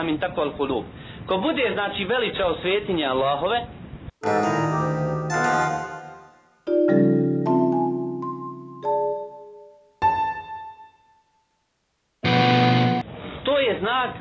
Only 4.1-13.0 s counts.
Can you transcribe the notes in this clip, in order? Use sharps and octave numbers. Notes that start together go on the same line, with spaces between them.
A1 G#2 D#4 A4
A#2 D#3 E4 A#5
D2 G4
B1 F4 F5 F#5 A5
D#2 F3
D#4 F4 G4 D5
C#3 F3 G3 C#4 G4 A4
C4 F4 E5 A5
G#5
C6
G#4 D5 A5
A5
B2 F3 B3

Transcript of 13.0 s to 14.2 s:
to je znak